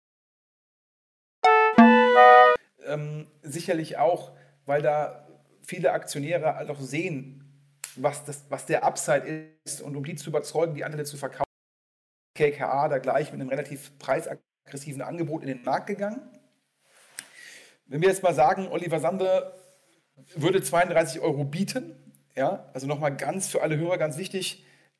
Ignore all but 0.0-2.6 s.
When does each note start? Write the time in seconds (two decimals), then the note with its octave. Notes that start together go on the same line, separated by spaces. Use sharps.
1.44 A4 F#5
1.78 A#3 B4 A5
2.16 D#5 F#5